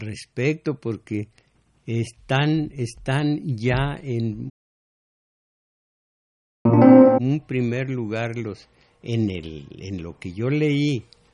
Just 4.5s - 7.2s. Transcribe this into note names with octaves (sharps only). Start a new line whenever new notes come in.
A#2
D4
C4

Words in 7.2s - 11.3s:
un primer lugar los, en, el, en lo que yo leí,